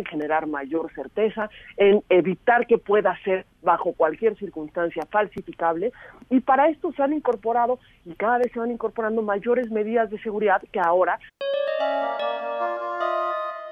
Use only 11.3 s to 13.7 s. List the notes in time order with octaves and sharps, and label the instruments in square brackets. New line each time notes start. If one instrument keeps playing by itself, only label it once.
[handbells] C#5
D5
D#5
[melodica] C#4 [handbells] E5
[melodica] A#3
[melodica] A#3 [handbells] D5
[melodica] A#3
F4
F4
[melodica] D#5 [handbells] E5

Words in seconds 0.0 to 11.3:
generar mayor certeza, en evitar que pueda ser bajo cualquier circunstancia falsificable. Y para esto se han incorporado y cada vez se van incorporando mayores medidas de seguridad que ahora